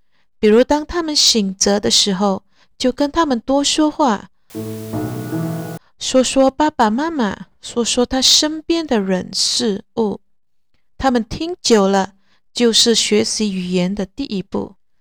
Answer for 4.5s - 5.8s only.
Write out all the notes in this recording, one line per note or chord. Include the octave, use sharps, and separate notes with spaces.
A2
B1
E3